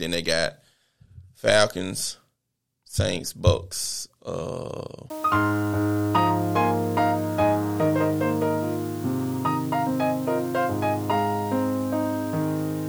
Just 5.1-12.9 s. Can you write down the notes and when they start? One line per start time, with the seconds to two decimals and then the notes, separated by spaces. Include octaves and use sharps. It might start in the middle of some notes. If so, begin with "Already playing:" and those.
Already playing: D#4
5.24 D#6
5.32 G#2 C6 F6
5.73 G#2
6.14 F3 A#5 D#6
6.55 A#3 G#5 C6
6.97 D#4 F5 A#5
7.38 G#2 D#5 G#5
7.80 D#3 A#4 D#5
7.95 C5
8.00 A#4 D#5
8.20 A#3 C5
8.41 A#4 D#5
8.62 F4
9.04 C3
9.44 D#3 A#5 D#6
9.72 F5 A#5
9.87 C4
10.00 D#5 G#5
10.27 F4 A#4 D#5
10.55 C5 F5
10.69 G#2
10.82 D#5 G#5
11.10 G#3 F5 A#5
11.51 C4
11.92 D#4
12.33 D#3